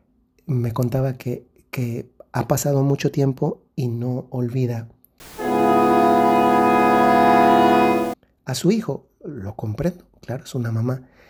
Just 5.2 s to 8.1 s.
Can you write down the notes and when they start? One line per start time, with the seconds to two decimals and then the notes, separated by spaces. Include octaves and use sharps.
5.40 G#2 C#3 B3 E4 F4 G#4